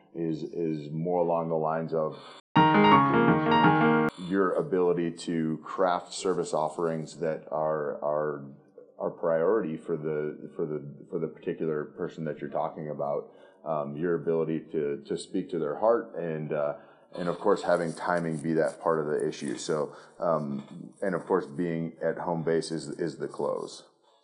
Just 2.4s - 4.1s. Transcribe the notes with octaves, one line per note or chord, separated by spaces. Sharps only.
D#3 A#5
G#3
A#5
C#3 C#6
F3 A#3
D#3
A#3
A#5
D#3 G#5
A#3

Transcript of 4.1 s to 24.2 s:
your ability to craft service offerings that are, are, are priority for the, for the, for the particular person that you're talking about. Um, your ability to, to speak to their heart and, uh, and of course having timing be that part of the issue. So, um, and of course being at home base is is the close.